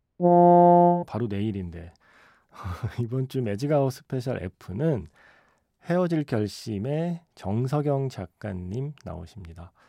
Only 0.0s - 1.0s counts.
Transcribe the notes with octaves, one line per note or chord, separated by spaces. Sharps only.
F3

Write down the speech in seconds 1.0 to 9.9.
바로 내일인데. 이번 주 매직아워 스페셜 F는 헤어질 결심에 정석영 작가님 나오십니다.